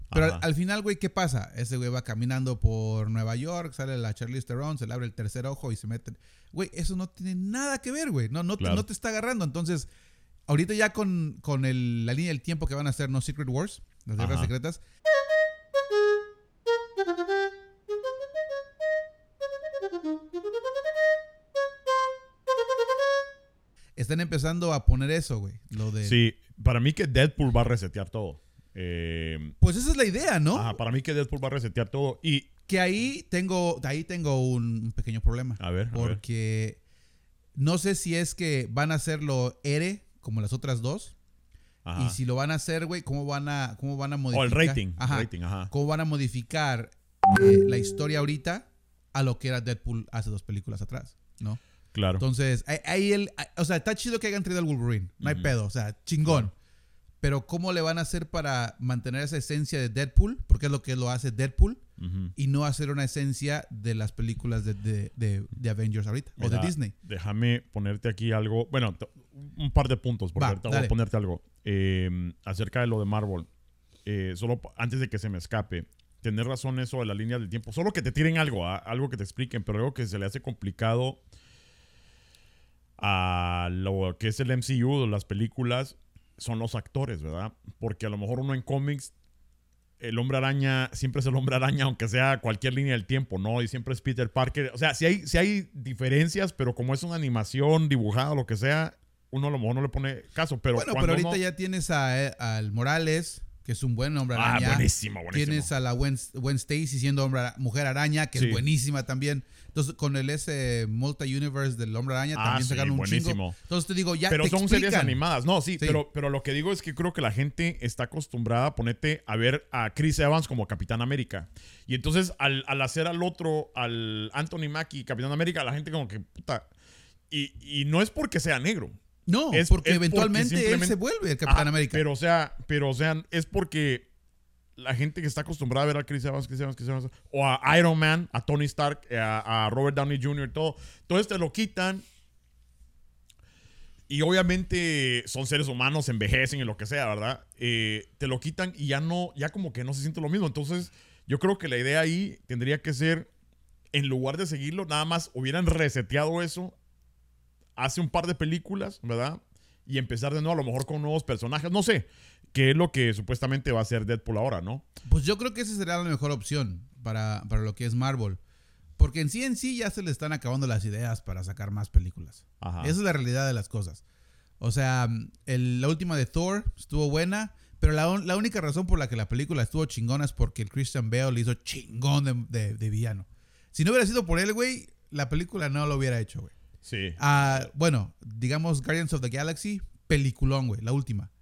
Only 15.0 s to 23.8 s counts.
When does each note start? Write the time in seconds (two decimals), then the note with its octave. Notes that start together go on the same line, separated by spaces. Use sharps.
15.05 D#5
15.14 C#5
15.29 D#5
15.74 C#5
15.90 G#4
16.66 A#4
16.97 G4
17.06 F4
17.17 F4
17.27 G4
17.88 G#4
18.03 C5
18.20 C#5
18.34 D#5
18.49 C#5
18.80 D#5
19.41 C#5
19.52 C#5
19.62 D#5
19.72 C#5
19.81 G4
19.92 F4
20.03 D#4
20.33 F4
20.43 G#4
20.53 A#4
20.64 C5
20.74 C#5
20.84 D#5
20.94 D#5
21.55 C#5
21.87 C5
22.47 C5
22.57 A#4
22.68 C5
22.78 A#4
22.88 C5
22.98 C#5